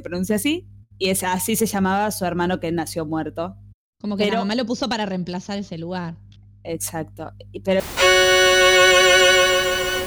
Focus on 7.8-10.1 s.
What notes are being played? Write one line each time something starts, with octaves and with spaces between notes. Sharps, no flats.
F#4 C#5 F#6